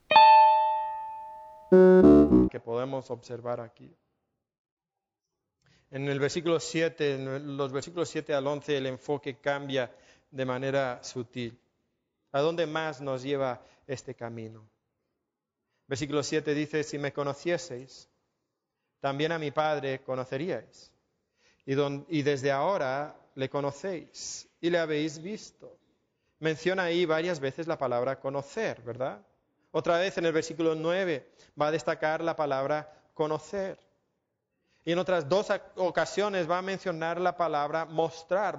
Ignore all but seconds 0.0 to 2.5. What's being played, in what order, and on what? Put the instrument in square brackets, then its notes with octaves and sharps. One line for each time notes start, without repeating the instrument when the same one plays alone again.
[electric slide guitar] D#5 A5
[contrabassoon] F#3
D2
B1